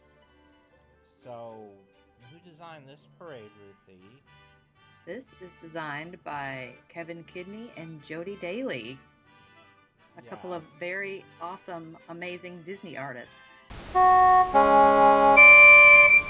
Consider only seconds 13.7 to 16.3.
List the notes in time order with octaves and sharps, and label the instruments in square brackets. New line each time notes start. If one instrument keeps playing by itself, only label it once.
[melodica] F#4
G#3 C#4
[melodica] D5 C6 [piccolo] D7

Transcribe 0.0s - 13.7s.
So, who designed this parade, Ruthie? This is designed by Kevin Kidney and Jody Daly, a couple of very awesome, amazing Disney artists.